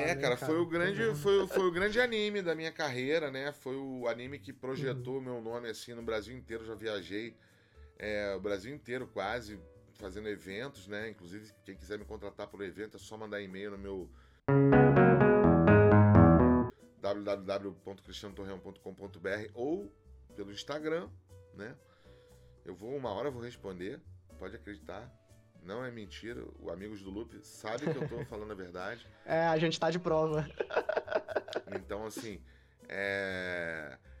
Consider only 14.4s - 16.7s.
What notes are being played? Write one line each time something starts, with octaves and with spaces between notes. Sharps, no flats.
C#3
C#2 G#3 B3
B2 F#3 A#3
B2 G#3
E2
G#2 G#3
G#2
E2
B2